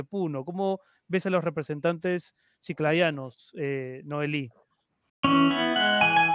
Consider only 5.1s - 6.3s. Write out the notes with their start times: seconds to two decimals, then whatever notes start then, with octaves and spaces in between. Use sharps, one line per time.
5.24 E3 C#4
5.51 B3 E4
5.76 G#3 F#5
6.01 E3 G#5
6.17 G#5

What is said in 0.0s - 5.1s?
Puno? ¿Cómo ves a los representantes chiclayanos, eh, Noelí?